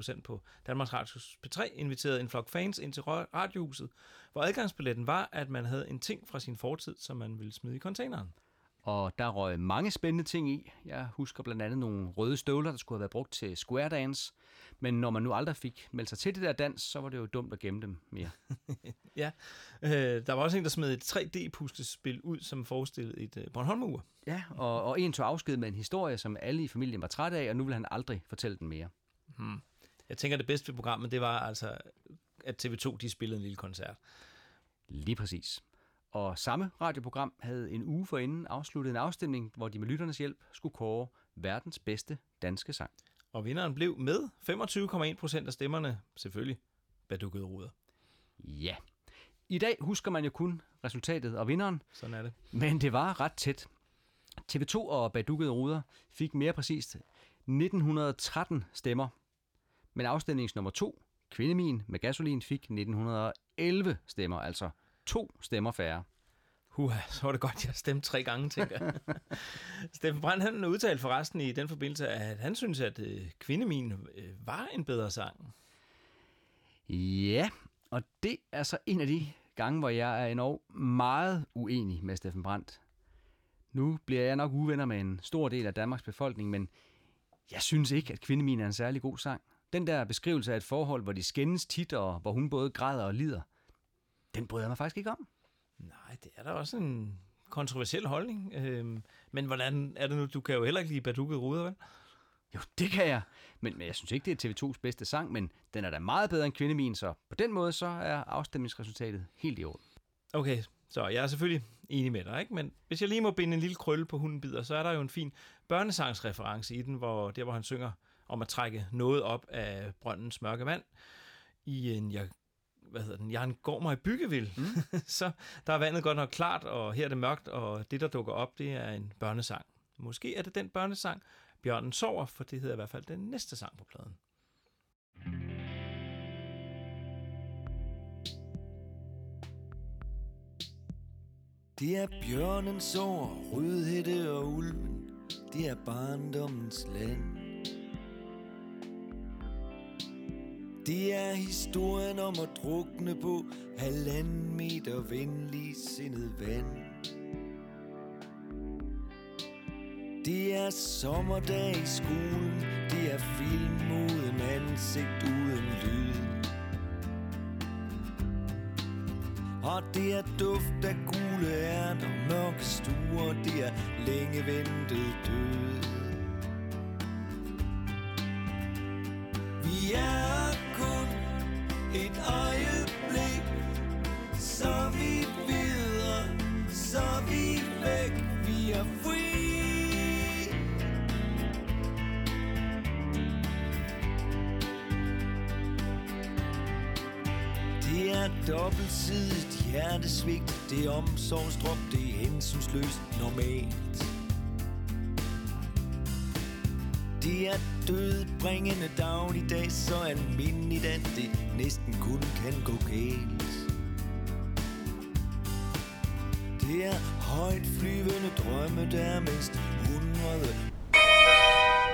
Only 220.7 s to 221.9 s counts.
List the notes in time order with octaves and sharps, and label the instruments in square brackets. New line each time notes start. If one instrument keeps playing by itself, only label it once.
[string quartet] D#5 [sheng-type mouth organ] E5 [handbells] C#7
[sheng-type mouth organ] B4 G5 B5